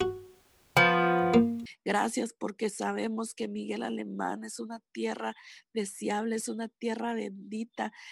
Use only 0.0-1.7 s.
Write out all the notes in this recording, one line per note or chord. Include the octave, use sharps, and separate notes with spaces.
F#4
F3 B3
A#3